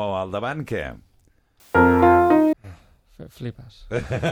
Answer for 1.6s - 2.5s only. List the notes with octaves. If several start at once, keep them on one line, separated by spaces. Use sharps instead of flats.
F2 F3 A#4
F4
D#4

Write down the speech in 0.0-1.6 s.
al davant, què?